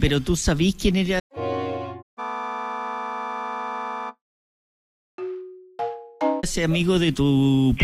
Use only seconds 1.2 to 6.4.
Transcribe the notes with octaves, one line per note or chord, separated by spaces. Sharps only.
F#2 A#2 D#3 C4 C#4 F4 F#4
A3 B3 D6
F#4
A#4 F5 G#5
C#4 D#4 B4 D#5 G#5 A#5